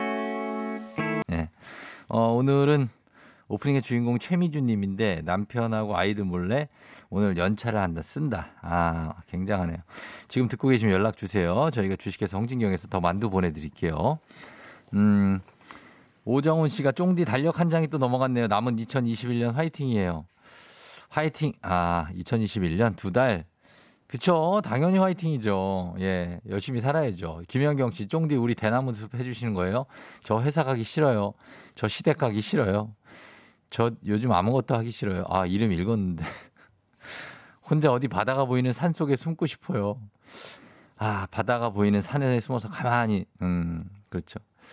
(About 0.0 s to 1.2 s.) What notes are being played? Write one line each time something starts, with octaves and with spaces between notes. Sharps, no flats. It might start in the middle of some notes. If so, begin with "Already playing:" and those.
Already playing: A3 C#4 F#4
D#3 A3 E4 A4